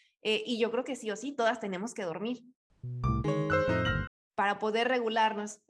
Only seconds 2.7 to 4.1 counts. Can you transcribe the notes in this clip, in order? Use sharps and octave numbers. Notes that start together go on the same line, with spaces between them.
B2
C2 A2 D6
D3 D#3 G#3 C#5
F#2 C5 E6 F#6
F2 A2 A3 D#4
G1 D#2 F6 A#6 F#7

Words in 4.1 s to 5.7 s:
para poder regularnos.